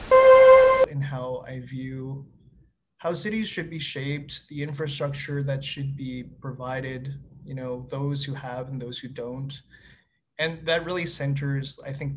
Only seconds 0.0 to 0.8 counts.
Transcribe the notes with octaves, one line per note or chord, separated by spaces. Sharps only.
C5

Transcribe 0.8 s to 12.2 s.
in how I view how cities should be shaped, the infrastructure that should be provided, you know, those who have and those who don't. And that really centers, I think,